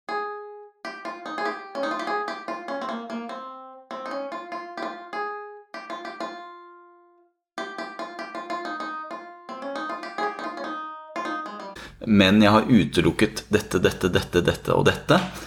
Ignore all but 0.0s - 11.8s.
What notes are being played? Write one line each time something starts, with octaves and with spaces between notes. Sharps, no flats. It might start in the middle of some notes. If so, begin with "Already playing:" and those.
G#4
G4
F4
D#4
G#4
G4
C#4
D#4
F4
G4
G#4
G4
F4
C#4
C4
A#3
A#3
C4
C4
D#4
C#4
F4
F4
G4
F4
G#4
G4
F4
G4
F4
G4
G4
F4
G4
F4
F4
D#4
D#4
F4
C4
C#4
D#4
F4
G4
G#4
G4
D#4
F4
C#4
D#4
F4
D#4
G#3
G3